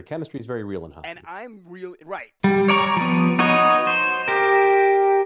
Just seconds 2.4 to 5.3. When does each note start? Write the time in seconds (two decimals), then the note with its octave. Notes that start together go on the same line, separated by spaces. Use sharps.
2.44 G3
2.68 C#5 D5 A#5 C#6
2.96 F3 B3
3.39 D#4 F#4 B4 C#5 D#5
3.87 C5
4.28 G4 A#4